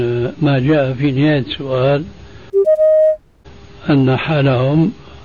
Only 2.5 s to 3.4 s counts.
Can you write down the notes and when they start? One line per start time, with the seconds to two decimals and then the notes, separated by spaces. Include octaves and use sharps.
2.54 G4
2.66 D#5
2.78 D#5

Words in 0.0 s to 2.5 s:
ما جاء في نهاية السؤال